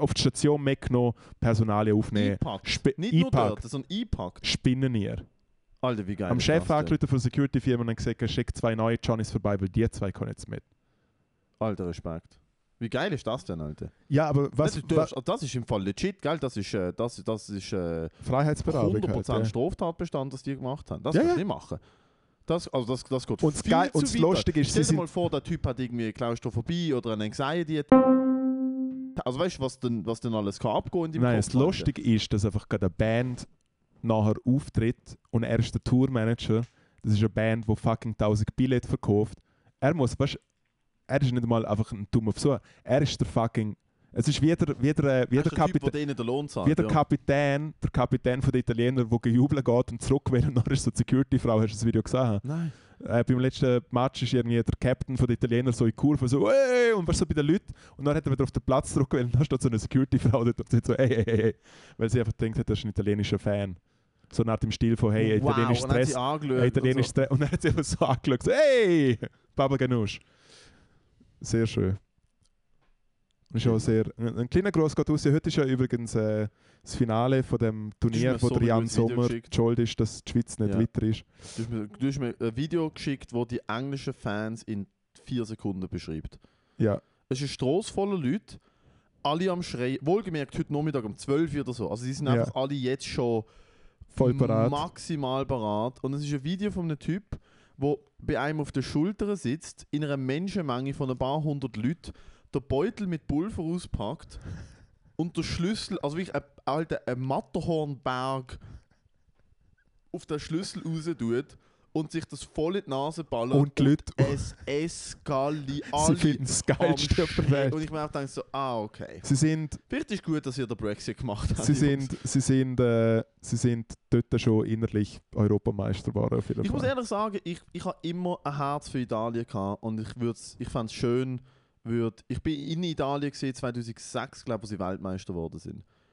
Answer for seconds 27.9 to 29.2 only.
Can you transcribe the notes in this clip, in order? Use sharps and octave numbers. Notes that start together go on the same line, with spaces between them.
C4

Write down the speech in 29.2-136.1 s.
Also weißt du, was denn, was denn alles kann abgehen in deinem Nein, Kopf, das? Lustige ist, dass einfach gerade eine Band nachher auftritt und er ist der Tourmanager. Das ist eine Band, die fucking 1000 Billette verkauft. Er muss, weißt du, er ist nicht mal einfach ein dummer Versuch. Er ist der fucking Es ist wieder, wieder, äh, wieder, einen Typ, der Kapitän, Lohn zahlt? wie der ja. Kapitän, der Kapitän von den Italienern, der gejubelt geht und zurück will und dann ist so die Security-Frau, hast du das Video gesehen? Nein. Äh, beim letzten Match ist irgendwie der Captain von den Italienern so in Kurve so «Ey!» und war so bei den Leuten und dann hat er wieder auf den Platz zurück und dann steht so eine Security-Frau dort und sagt so «Ey, ey, ey, ey!» weil sie einfach denkt, das ist ein italienischer Fan. So nach dem Stil von «Hey, wow, italienisch Stress!» Italienisch und so. Stress. Und dann hat sie einfach so angeschaut, so, hey, Baba Ganoush. Sehr schön. Ist auch sehr, ein, ein kleiner Gruß geht raus. Heute ist ja übrigens äh, das Finale von dem Turnier, wo so der ein Jan Sommer schuld ist, dass die Schweiz nicht Ja. weiter ist. Du hast, mir, du hast mir ein Video geschickt, wo die englischen Fans in vier Sekunden beschreibt. Ja, Es ist eine Strasse voller Leute, alle am Schreien. Wohlgemerkt, heute Nachmittag um 12 Uhr oder so. Also, sie sind Ja. einfach alle jetzt schon voll parat. maximal parat. Und es ist ein Video von einem Typ, der bei einem auf der Schulter sitzt, in einer Menschenmenge von ein paar hundert Leuten, der Beutel mit Pulver auspackt und der Schlüssel, also wirklich ein alter ein Matterhornberg auf den Schlüssel raus tut und sich das voll in die Nase ballert. Und die Leute, es eskaliert. sie finden es geilste auf der Welt. Und ich mir auch denke so, ah, okay. Sie sind, Vielleicht ist gut, dass ihr den Brexit gemacht habt. sie sind, sie sind, äh, sie sind dort schon innerlich Europameister geworden auf jeden Ich muss ehrlich sagen, ich, ich habe immer ein Herz für Italien gehabt und ich, ich fände es schön, würd, ich bin in Italien gesehen 2006, glaube ich, wo sie Weltmeister geworden sind.